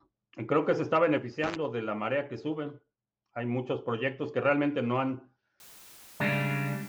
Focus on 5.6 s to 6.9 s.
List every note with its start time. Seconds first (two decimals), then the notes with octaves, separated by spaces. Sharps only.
6.20 C#3 G3 G#3 D4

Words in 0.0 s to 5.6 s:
creo que se está beneficiando de la marea que sube. Hay muchos proyectos que realmente no han,